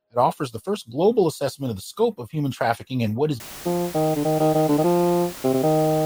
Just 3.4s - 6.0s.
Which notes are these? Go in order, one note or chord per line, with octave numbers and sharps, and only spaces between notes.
F3
D#3
D3
D#3
D#3
D#3
D3
D#3
F3
C3
C3
D#3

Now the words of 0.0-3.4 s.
It offers the first global assessment of the scope of human trafficking and what is